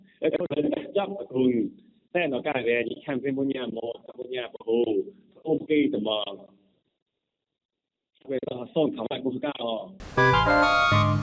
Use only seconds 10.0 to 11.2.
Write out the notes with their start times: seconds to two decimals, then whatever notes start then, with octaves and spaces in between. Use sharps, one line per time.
10.17 C3 G4 B4 D#5 B5 D6 G#6
10.33 A1 G#5 C6 F6
10.46 D4 C5 D#5 F5 C6 F6
10.62 A5 C#6 D#6
10.92 G#2 D3 D#5 C6 D6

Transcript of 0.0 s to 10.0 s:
အဲ့တော့ကြောက်ကူတဲ့တော့ကလည်းဒီခံပြမညာမောပညာဘဟုโอเคတမဝေသာဆုံးခါမှာကိုကတော့